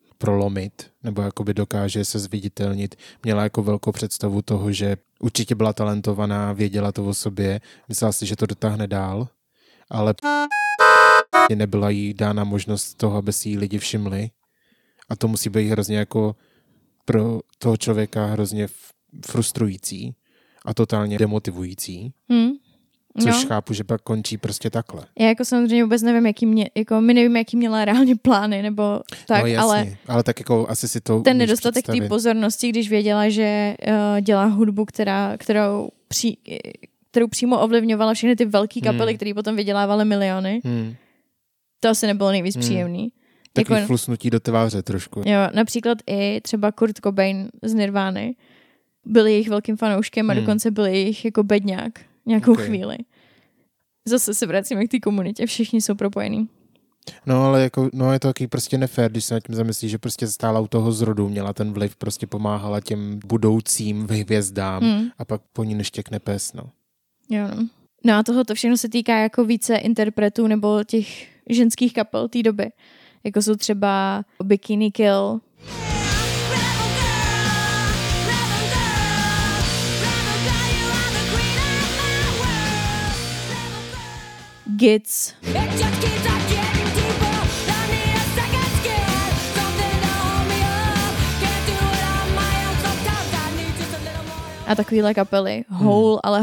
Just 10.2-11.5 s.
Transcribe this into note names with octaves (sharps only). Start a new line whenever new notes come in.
D4
G#5
A4 B4 C5 D#5
E4 F#4 D#5 F#5